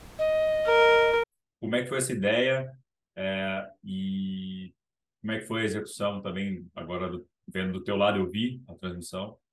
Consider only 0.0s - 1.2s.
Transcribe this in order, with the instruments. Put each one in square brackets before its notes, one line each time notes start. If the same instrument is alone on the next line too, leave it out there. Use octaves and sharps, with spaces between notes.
[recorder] D#5
[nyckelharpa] A#4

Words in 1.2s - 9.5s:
como é que foi essa ideia é, e como é que foi a execução também? Agora do, vendo do teu lado eu vi a transmissão,